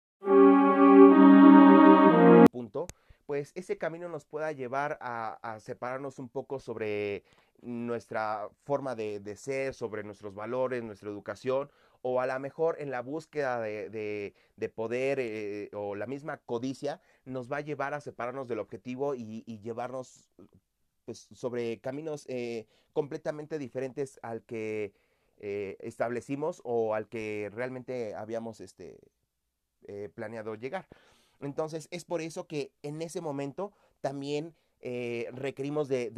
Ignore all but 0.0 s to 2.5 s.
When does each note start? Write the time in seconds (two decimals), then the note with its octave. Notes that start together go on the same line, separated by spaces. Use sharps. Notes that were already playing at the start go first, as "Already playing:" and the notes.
0.25 G3 C#4 G4
0.72 G4
1.18 G3 C#4 D#4
2.12 F3 A#3 C#4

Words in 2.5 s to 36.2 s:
punto, pues ese camino nos pueda llevar a, separarnos un poco sobre nuestra forma de, ser, sobre nuestros valores, nuestra educación, o a lo mejor en la búsqueda de, poder eh, o la misma codicia nos va a llevar a separarnos del objetivo y, llevarnos pues, sobre caminos eh, completamente diferentes al que eh, establecimos o al que realmente habíamos este, planeado llegar. Entonces es por eso que en ese momento también eh, requerimos de,